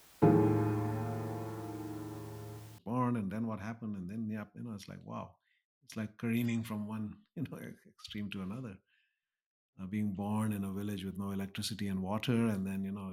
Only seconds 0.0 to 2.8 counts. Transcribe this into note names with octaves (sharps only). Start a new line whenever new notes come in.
D#2 A2 D#3 F3 G#3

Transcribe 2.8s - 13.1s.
born and then what happened and then yeah, you know, it's like wow, it's like careening from one you know extreme to another. Uh, being born in a village with no electricity and water, and then you know